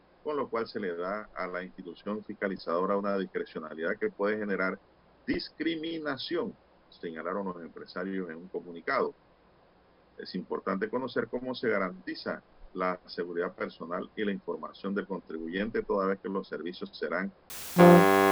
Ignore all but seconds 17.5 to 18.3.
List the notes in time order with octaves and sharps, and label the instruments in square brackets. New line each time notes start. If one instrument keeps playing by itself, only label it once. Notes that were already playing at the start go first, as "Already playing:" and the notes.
[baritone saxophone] G2 [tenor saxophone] F3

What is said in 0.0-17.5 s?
con lo cual se le da a la institución fiscalizadora una discrecionalidad que puede generar discriminación, señalaron los empresarios en un comunicado. Es importante conocer cómo se garantiza la seguridad personal y la información del contribuyente, toda vez que los servicios serán